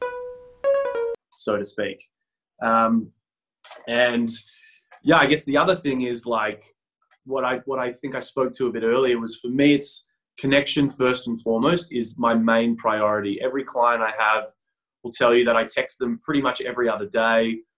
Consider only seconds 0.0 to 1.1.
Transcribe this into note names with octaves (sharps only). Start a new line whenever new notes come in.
B4
C#5
C#5
B4
A#4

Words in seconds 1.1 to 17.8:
so to speak. Um, and yeah, I guess the other thing is like what I what I think I spoke to a bit earlier was for me it's connection first and foremost is my main priority. Every client I have will tell you that I text them pretty much every other day.